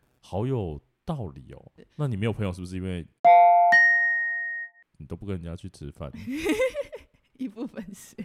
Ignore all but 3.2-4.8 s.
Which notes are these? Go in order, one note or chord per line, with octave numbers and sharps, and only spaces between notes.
F5 A5
A#6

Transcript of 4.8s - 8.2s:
你都不跟人家去吃饭？一部分是。